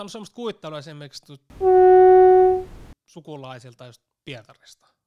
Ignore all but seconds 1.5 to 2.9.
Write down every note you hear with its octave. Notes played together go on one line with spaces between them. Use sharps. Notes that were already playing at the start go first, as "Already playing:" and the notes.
F#4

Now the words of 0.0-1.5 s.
saanut semmoista kuittailua esimerkiksi